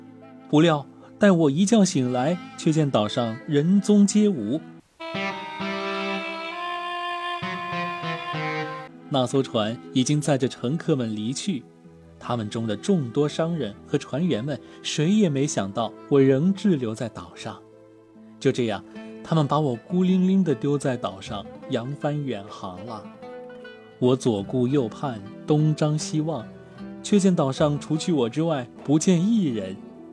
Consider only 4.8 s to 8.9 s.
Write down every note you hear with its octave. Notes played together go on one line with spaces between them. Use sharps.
E4
G3
D#4
G3 E4
F4
F#3 F4
F3
E3
D#3 C4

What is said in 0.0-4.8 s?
不料，待我一觉醒来，却见岛上人踪皆无，